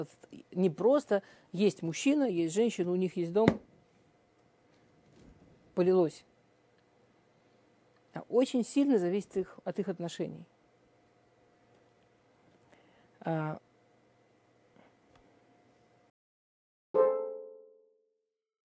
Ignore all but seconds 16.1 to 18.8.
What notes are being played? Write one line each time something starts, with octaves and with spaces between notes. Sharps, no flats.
G#4 A4 C5